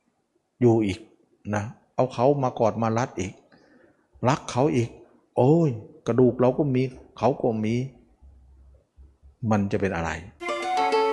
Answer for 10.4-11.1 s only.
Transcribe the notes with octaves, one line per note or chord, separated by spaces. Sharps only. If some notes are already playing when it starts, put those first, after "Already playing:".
Already playing: F4
D5
F#5
C#4 A4
A4